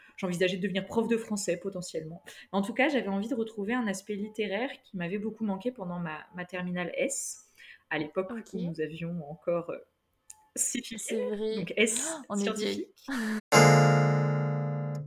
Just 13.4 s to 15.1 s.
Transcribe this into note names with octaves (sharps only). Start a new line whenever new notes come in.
D3 F3 G#3 A#3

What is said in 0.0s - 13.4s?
J'envisageais de devenir prof de français potentiellement. En tout cas, j'avais envie de retrouver un aspect littéraire qui m'avait beaucoup manqué pendant ma, ma terminale S, à l'époque okay. où nous avions encore euh. Donc S oh, on scientifique.